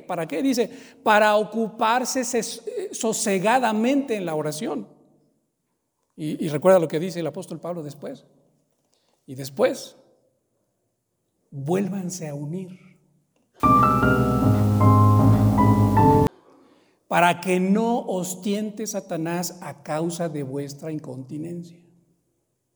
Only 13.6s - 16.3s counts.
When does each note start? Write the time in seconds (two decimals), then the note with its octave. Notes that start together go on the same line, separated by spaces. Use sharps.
13.63 C2 B2 G#3 B3 D6
13.83 E6
14.02 C2 B2 G#3 B3 F6
14.42 G#2 G#3 C4
14.80 G#2 G#3 C4 C6
15.19 A1 G#2 G#3 C4
15.58 A1 G#2 G#3 C4 B5
15.97 F1 F2 D3 A5